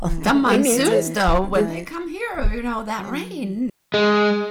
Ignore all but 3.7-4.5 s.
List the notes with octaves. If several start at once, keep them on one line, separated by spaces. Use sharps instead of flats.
G#3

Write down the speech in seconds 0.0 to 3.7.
Mm. The monsoons, though, when they come here, you know that mm. rain.